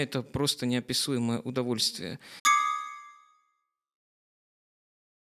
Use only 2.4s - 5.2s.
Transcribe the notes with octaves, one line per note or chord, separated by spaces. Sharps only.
D6 D#6 G#6 C7 C#7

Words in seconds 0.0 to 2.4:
это просто неописуемое удовольствие.